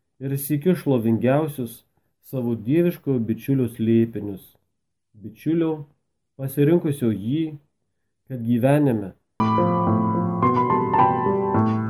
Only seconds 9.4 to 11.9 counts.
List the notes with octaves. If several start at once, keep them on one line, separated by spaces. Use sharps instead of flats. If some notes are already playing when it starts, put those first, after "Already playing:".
Already playing: A2 B5 D6
F3
A2
F3
B2 C6
B5
G3 A5 C6
A5
B2 G5 B5
G3
A2